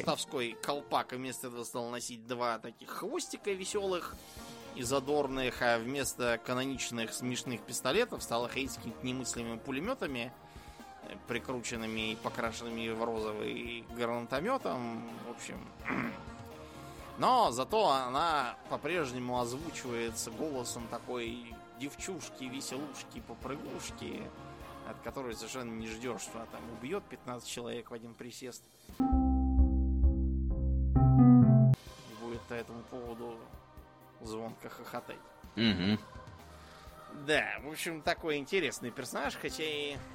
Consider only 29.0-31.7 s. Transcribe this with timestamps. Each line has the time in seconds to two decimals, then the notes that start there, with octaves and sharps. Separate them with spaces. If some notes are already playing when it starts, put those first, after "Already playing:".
Already playing: C4
29.12 C2
29.58 C2
30.03 C2
30.50 C2
30.95 C3 C4
31.19 B3
31.42 C3 A3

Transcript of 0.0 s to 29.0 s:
Шутовской колпак, вместо этого стал носить два таких хвостика веселых и задорных, а вместо каноничных смешных пистолетов стала ходить с какими-то немыслимыми пулеметами, э, прикрученными и покрашенными в розовый гранатометом. В общем... Но зато она по-прежнему озвучивается голосом такой девчушки, веселушки, попрыгушки, от которой совершенно не ждешь, что она там убьет 15 человек в один присест